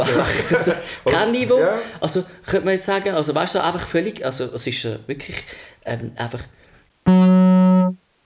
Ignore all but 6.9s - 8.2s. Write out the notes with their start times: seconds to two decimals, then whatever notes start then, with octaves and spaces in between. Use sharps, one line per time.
7.07 F#3